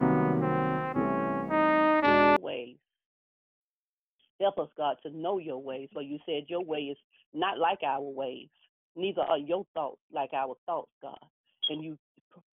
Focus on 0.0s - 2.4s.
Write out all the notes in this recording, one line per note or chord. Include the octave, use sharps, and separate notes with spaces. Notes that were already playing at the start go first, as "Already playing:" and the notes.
Already playing: C2 C3 D#3 F#3 A#3 B3
C4
C2 C3 E3 A3 C#4
D#4
E2 B2 G#3 D4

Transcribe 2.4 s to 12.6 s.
ways. Help us, God, to know your ways, for you said your way is not like our ways, neither are your thoughts like our thoughts, God. And you